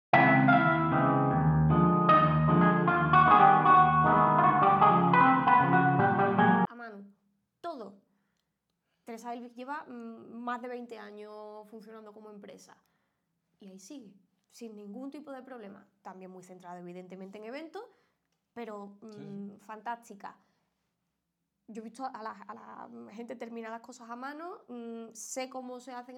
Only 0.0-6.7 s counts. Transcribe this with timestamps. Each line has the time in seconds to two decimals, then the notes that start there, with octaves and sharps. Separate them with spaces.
0.13 C#3 E3 G#3 C4 E4 E5
0.48 F5
0.53 D#2 E4 E5
0.92 C#3 E3 G#3 C4
1.31 D#2
1.70 D3 F3 G#3
2.09 D#2 D#4 D#5
2.48 D3 F3 G#3
2.61 G#3 G#4
2.87 D#2 F4
3.13 F#4
3.26 D#3 G#3 B3 E4
3.31 G#4
3.39 G3 G4
3.65 D#2 F#4
4.04 D#3 G#3 B3 E4
4.38 F4
4.43 D2 F#4
4.62 G3 G4
4.81 C#3 F3 G#3 G#4
5.13 B4
5.20 D2 C4 C5
5.47 B3 B4
5.60 C#3 F3
5.73 F#4
5.99 A#2 G3 G4
6.18 G3 G4
6.38 F#3 G#3 A#3 G#4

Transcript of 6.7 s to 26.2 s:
a mano, todo. Teresa Elvig lleva mm, más de 20 años funcionando como empresa y ahí sigue, sin ningún tipo de problema. También muy centrada evidentemente en eventos, pero Sí, sí. mm, fantástica. Yo he visto a la, a la gente terminar las cosas a mano, mm, sé cómo se hacen